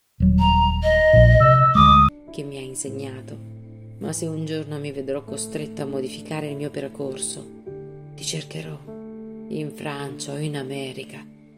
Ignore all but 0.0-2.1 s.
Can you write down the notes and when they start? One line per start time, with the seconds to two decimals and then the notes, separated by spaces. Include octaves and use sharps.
0.20 D#1 F#3
0.39 A#5
0.83 D#5
1.13 A#1 A#2
1.40 C3 E6
1.75 D2 G#3 D6 D#6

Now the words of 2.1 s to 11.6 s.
che mi ha insegnato, ma se un giorno mi vedrò costretto a modificare il mio percorso, ti cercherò, in Francia o in America,